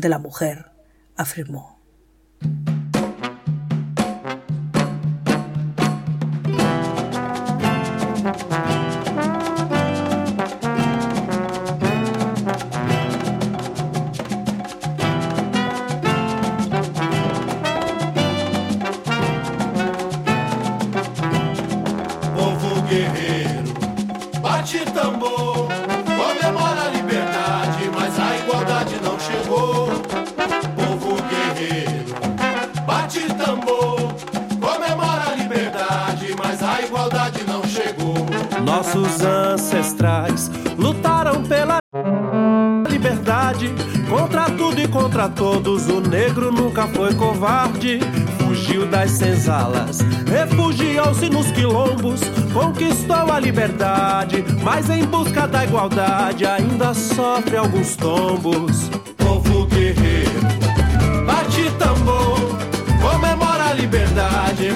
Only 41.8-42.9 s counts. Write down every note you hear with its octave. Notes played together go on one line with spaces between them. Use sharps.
C#3
G3
G#3
C3
A3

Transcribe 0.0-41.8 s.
de la Mujer, afirmó. Nossos ancestrais lutaram pela